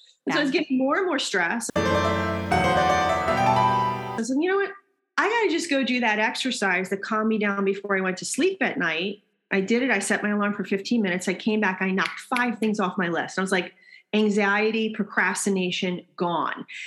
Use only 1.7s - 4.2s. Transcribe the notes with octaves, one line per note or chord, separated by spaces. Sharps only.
F#2 E3 A3 D5
C5
D5
E5
E2 D3 F#3 F#5
C5
D5
D5
E5
B2 G3 B3 E5
G5
A5
B5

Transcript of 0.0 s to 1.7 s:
Yeah. So I was getting more and more stressed.